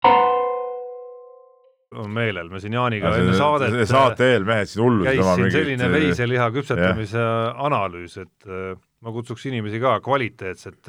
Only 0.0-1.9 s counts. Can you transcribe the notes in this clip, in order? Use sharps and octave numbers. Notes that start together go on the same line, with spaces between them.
B4 C5 F#5 A#5 B5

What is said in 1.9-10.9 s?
on meelel, me siin Jaaniga enne saadet saate eel mehed siin hullusid käis siin mingit selline veiseliha küpsetamise analüüs, et äh, ma kutsuks inimesi ka kvaliteetset